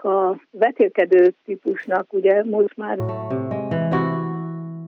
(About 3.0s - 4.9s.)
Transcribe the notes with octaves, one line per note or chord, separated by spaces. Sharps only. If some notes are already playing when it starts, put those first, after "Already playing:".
Already playing: A2 F#3 F#4
A3
C3
G#3
E3
C3 E4 F#4